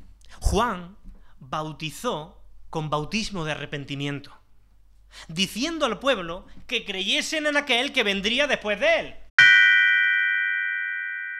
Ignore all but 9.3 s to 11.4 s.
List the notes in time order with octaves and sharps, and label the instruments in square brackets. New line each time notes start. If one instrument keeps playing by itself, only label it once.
[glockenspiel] F#6 G6 A#6 B6 D7 G7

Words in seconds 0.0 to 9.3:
Juan bautizó con bautismo de arrepentimiento, diciendo al pueblo que creyesen en aquel que vendría después de él.